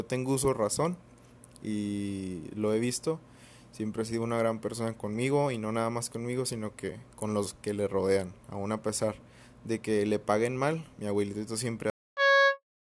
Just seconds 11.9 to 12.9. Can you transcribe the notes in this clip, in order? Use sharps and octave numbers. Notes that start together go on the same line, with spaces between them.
C#5